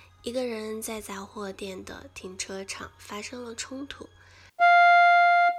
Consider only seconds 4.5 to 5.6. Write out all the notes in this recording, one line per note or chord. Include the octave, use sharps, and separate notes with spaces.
F5